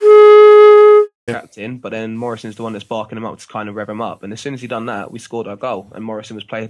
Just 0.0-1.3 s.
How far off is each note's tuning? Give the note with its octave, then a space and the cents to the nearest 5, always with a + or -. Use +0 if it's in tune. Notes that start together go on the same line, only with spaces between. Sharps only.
G#4 +20